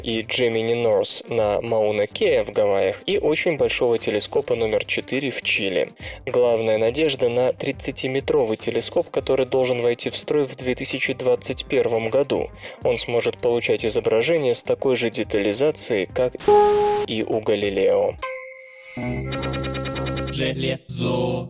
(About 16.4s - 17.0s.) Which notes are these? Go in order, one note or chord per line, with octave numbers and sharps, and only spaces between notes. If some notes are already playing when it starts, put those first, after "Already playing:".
G#4